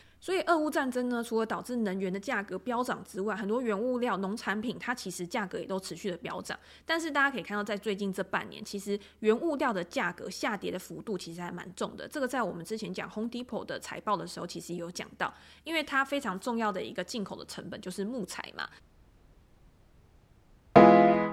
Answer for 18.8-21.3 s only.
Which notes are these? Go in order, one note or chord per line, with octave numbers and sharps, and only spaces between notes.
E3 G#3 B3 F4